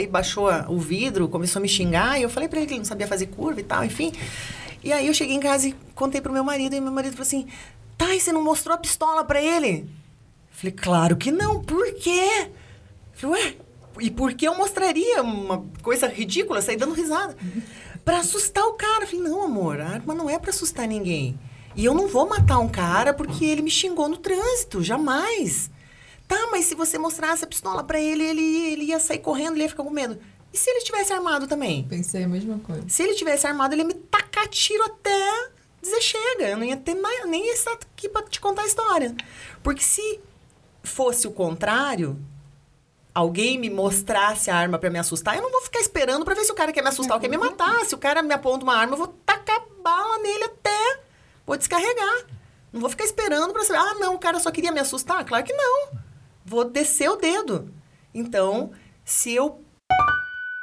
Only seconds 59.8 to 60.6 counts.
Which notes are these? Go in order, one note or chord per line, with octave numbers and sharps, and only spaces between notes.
F#5
D6
F#6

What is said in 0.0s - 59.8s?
aí baixou a- o vidro, começou a me xingar, e eu falei pra ele que ele não sabia fazer curva e tal, enfim. E aí eu cheguei em casa e contei pro meu marido, e meu marido falou assim: Tá, e você não mostrou a pistola pra ele? Falei, claro que não, por quê? Falei, ué, e por que eu mostraria uma coisa ridícula, sair dando risada? Pra assustar o cara. Falei, não, amor, a arma não é pra assustar ninguém. E eu não vou matar um cara porque ele me xingou no trânsito, jamais. Tá, mas se você mostrasse a pistola pra ele, ele, ele ia sair correndo, ele ia ficar com medo. E se ele estivesse armado também? Pensei a mesma coisa. Se ele tivesse armado, ele ia me tacar tiro até dizer chega. Eu não ia ter mais, nem ia estar aqui pra te contar a história. Porque se fosse o contrário, alguém me mostrasse a arma pra me assustar, eu não vou ficar esperando pra ver se o cara quer me assustar ou quer me matar. Se o cara me aponta uma arma, eu vou tacar bala nele até vou descarregar. Não vou ficar esperando pra saber, ah, não, o cara só queria me assustar? Claro que não. Vou descer o dedo. Então, se eu